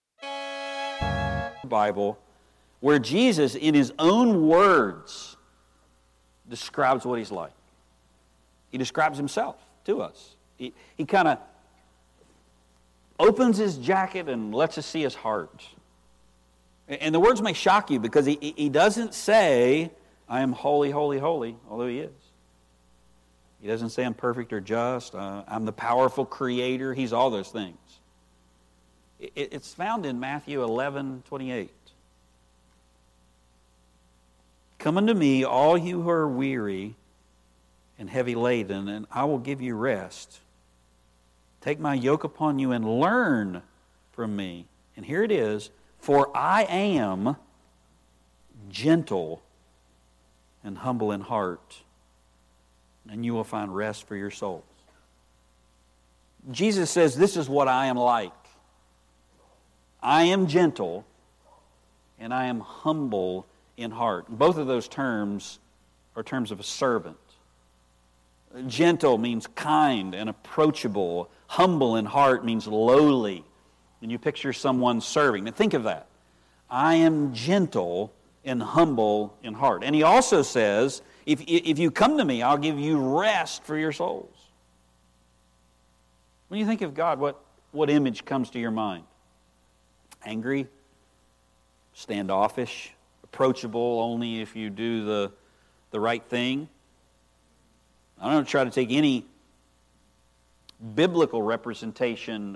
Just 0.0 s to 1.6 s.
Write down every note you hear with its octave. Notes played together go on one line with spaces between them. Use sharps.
C#4 E5 G#5
D2 G2 C#3 A#3 C#5